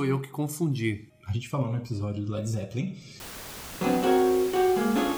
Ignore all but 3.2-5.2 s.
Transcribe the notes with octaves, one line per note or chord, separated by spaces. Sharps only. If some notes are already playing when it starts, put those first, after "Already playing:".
F#3 B3 C4 D4
C4 F#4 A#4 B4 C#5
F#4 G4
G#3 A#3
C#4 D4 F4 G#4 A4 C#5